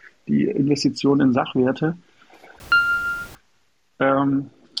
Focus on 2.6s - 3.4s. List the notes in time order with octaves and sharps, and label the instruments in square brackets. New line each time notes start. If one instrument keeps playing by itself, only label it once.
[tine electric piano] F6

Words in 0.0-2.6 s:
die Investition in Sachwerte.